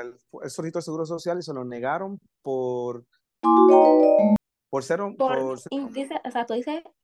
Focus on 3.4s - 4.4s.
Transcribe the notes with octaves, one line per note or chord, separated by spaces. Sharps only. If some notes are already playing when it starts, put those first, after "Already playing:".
A#3 E4 G#5 C6 D6
F#4
C#5 D#5 G5 A#5
D#4 B4
D5 D#5
G#3 A3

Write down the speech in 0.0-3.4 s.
El, el solicitó Seguro Social y se lo negaron por,